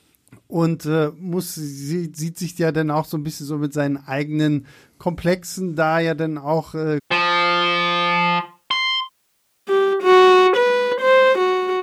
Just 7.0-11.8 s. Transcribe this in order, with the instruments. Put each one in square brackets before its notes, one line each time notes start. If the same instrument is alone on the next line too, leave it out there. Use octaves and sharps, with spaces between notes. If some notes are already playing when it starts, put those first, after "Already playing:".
[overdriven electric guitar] F3
C6
[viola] G4
F#4
B4
C5
F#4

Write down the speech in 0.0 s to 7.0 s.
und äh, muss sie, sieht sich ja dann auch so ein bisschen so mit seinen eigenen Komplexen da ja dann auch äh,